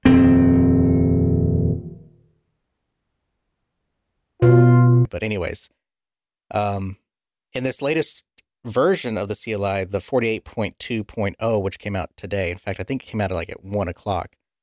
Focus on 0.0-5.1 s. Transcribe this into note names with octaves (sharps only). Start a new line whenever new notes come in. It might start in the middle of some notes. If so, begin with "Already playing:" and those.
D#1 F2 C4
B2 F4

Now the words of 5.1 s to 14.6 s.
But anyways, um, in this latest version of the CLI, the 48.2.0, which came out today. In fact, I think it came out at like at one o'clock.